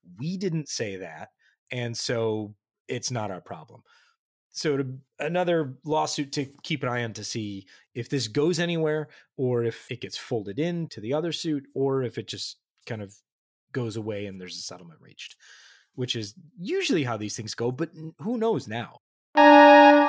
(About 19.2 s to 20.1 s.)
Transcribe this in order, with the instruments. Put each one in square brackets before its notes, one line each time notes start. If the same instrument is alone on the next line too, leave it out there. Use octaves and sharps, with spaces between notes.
[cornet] D4 [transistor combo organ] G#5 A#5